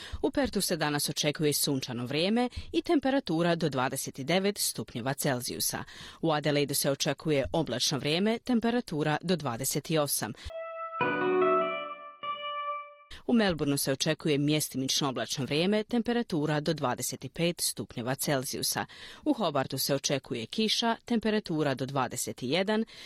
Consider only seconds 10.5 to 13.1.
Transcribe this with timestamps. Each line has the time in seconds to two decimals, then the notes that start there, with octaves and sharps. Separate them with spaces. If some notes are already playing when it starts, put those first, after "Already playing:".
Already playing: E5
11.01 F#3 B3 D4 B4
11.21 F#4
11.42 E5
11.61 D5
12.23 D5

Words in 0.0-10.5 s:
U Pertu se danas očekuje sunčano vrijeme i temperatura do 29 stupnjeva Celzijusa. U Adelaidu se očekuje oblačno vrijeme, temperatura do 28.